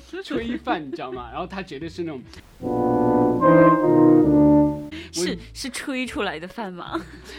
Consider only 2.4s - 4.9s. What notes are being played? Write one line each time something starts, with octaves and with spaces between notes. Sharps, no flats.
A#1 F2 B2 F3 B3 D4
E3 D4 D#4 C5
B2 D#3 D#4 F4
D2 D4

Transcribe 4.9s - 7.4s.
是是吹出来的饭吗？